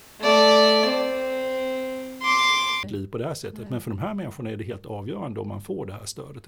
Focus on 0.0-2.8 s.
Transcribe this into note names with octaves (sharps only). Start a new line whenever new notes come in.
A3 D5
C4
C6 D6